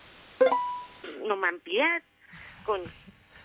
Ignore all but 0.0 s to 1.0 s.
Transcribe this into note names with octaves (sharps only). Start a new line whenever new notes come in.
C5
F5
B5